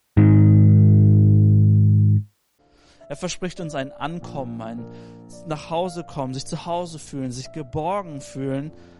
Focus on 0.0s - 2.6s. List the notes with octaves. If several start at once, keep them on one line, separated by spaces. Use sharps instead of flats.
G#2 D#3